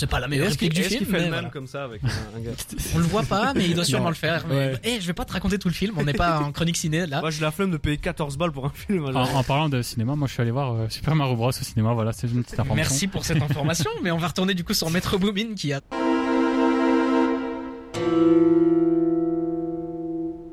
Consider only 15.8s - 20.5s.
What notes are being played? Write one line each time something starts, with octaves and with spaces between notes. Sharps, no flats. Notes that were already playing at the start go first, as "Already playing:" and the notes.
C4 E4 A#4
E3 F3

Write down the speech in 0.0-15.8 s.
C'est pas la meilleure réplique du film, fait mais le voilà. même comme ça avec un, un gars On le voit pas, mais il doit sûrement Non. le faire. Mais, Ouais. Eh, je vais pas te raconter tout le film. On n'est pas en chronique ciné là. Moi j'ai la flemme de payer 14 balles pour un film. En, alors. en parlant de cinéma, moi je suis allé voir euh, Super Mario Bros au cinéma. Voilà, c'est une petite information. Merci pour cette information, mais on va retourner du coup sur Metro Boomin qui a